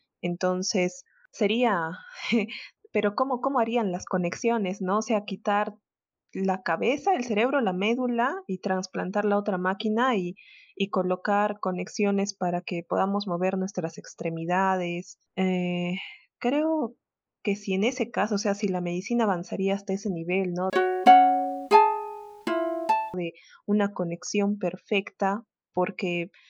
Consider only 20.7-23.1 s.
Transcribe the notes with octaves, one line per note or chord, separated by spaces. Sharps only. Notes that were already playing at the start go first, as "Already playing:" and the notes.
F#4 C#5
C#4 C#5 F#5
G#4 G#5 A5
E4 F4
A5